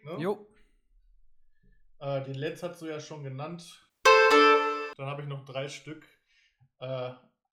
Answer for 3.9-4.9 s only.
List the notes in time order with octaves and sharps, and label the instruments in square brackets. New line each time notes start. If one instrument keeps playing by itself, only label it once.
[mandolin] A4 C5
D4 A4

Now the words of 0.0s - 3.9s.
Ne? Jo. Äh, den Letz hast du ja schon genannt.